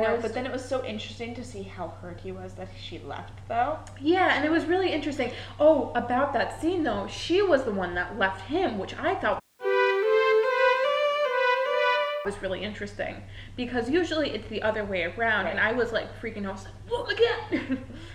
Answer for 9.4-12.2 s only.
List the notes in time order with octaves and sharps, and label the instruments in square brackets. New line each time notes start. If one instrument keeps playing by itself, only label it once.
[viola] G4 [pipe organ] B4
[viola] A4 [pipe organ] C5
[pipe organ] B4 [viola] C5
[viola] D5
[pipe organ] B4 [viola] C5
[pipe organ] B4 [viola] D5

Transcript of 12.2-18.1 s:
was really interesting because usually it's the other way around, and I was like freaking out. I was like, "Look again!"